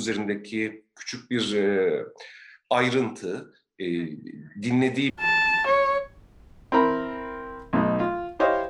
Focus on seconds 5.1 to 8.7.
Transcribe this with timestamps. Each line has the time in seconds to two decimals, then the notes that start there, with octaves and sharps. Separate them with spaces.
5.20 A5
5.67 C#5
6.72 C4 E4 A#4 A#5 B5
7.73 B1 B2 A3 D#4
8.00 F4
8.39 E4 G4 C5 C#5 D#5 F5